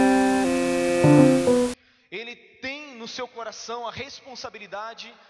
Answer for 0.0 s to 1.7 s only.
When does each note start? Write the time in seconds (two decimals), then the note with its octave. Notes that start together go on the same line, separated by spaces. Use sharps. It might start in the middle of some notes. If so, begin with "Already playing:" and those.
Already playing: G3 C4
0.44 F3
1.04 D3 D4
1.18 C4
1.47 B3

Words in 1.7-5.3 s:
ele tem no seu coração a responsabilidade